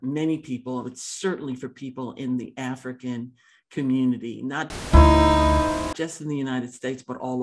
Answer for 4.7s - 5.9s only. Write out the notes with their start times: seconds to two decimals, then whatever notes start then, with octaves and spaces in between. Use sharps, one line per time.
4.93 D2 D#4 E4 C5